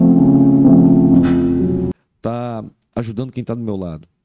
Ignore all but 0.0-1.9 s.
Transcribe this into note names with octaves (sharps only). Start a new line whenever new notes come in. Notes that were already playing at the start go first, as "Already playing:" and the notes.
Already playing: C#3 F3 A3 C4
C#3
F3 A3 C4
F2
F#3
C3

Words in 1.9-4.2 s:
tá ajudando quem está do meu lado.